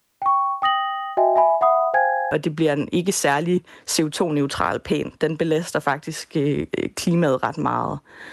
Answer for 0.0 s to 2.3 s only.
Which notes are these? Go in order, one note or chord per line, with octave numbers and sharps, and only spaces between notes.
G5 C#6
G5 D#6 A#6 F#7
F#4 D#5 E5 G5 G#5
E5 G#5 B5
E5 F#5 B5 D#6
C5 F5 G5 G#5 G#6